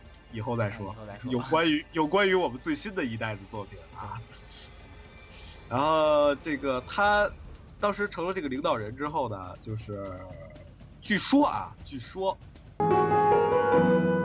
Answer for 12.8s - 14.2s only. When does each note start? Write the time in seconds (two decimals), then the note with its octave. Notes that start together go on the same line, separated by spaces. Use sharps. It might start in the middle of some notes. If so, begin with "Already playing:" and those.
Already playing: G#2 E3 A#3 C#4 G#4
12.91 F#4
13.11 G#4
13.32 A#4
13.52 B4
13.72 F#2 E3 B3 B4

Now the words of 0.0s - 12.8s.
以后再说，有关于 有关于我们最新的一代的作品啊。然后这个他当时成了这个领导人之后呢，就是据说啊，据说